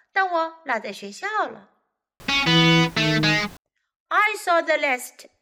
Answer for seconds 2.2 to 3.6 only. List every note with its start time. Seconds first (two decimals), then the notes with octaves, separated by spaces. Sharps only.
2.29 C#4
2.47 E3 B3
2.97 D#3 A3
3.23 G#3